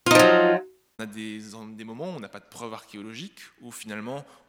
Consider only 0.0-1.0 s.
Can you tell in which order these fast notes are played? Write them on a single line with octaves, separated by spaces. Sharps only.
F4 D#4 F3 F#3